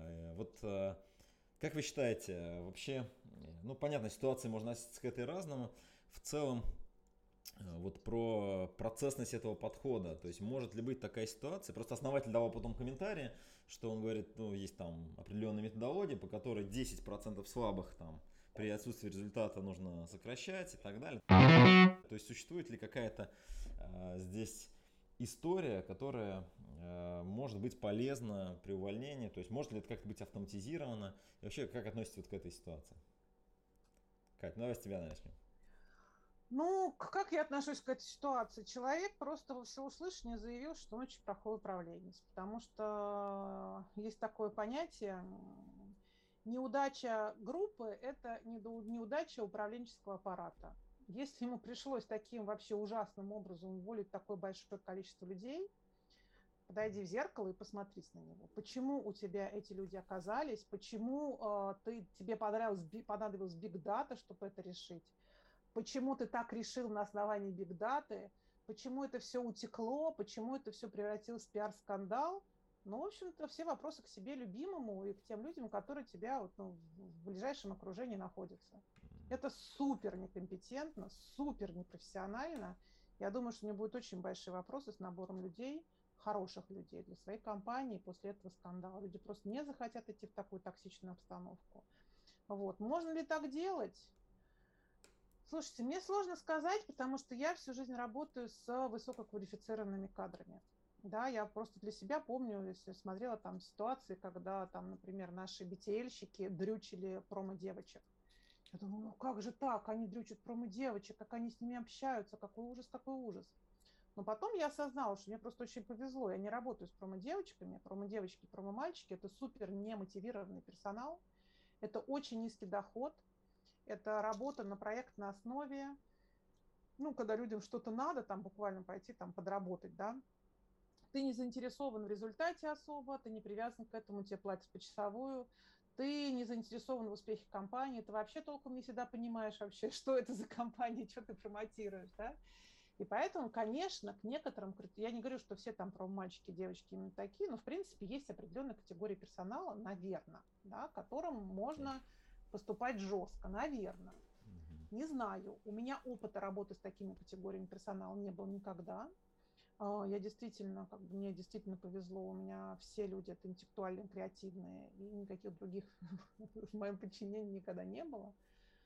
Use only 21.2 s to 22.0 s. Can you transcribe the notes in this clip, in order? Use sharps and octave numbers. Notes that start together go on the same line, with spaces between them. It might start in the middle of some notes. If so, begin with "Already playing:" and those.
F#2
C3
E3
B2
F#3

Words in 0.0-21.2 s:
Вот как вы считаете, вообще, ну, понятно, ситуации можно относиться к этой разному. В целом, Э, вот про процессность этого подхода. То есть может ли быть такая ситуация? Просто основатель давал потом комментарий, что он говорит, ну есть там определенная методология, по которой 10% слабых там при отсутствии результата нужно сокращать и так далее.